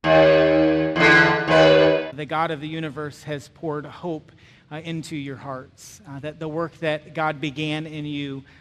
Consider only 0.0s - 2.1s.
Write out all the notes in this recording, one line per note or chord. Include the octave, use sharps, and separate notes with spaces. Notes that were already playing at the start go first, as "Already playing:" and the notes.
D#2
E2 D3
D#2 B4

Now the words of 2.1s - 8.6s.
the God of the universe has poured hope uh, into your hearts, uh, that the work that God began in you,